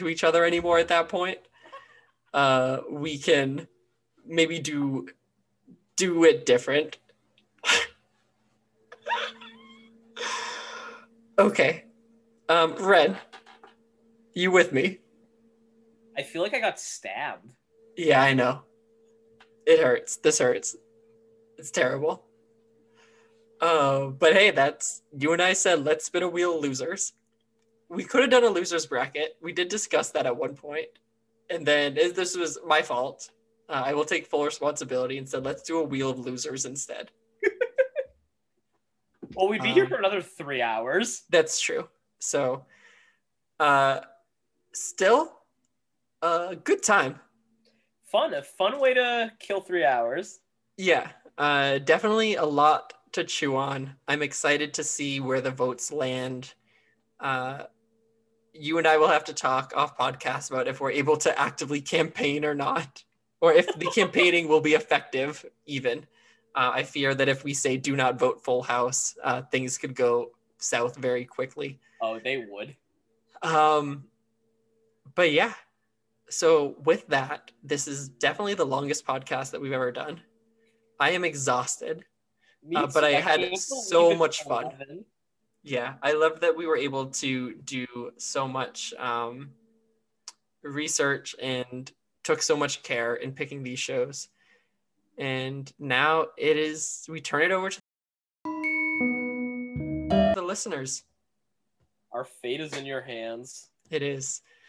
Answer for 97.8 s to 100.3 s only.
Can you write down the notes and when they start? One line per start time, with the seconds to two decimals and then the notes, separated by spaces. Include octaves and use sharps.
98.45 D#4 B5
98.64 C#7
99.01 B3
99.76 D2 D#4
100.10 E2 G3 D5 E5 F5